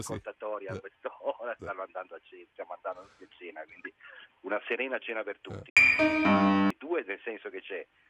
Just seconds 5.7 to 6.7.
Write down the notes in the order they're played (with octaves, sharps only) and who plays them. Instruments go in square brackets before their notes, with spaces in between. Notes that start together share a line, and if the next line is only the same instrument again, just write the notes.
[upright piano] D7
D#4
G2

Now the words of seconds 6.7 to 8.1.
Eh. Due, nel senso che c'è